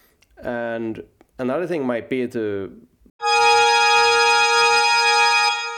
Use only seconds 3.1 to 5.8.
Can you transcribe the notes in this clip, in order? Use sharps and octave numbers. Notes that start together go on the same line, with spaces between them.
A#4 G#5 D#6 G#6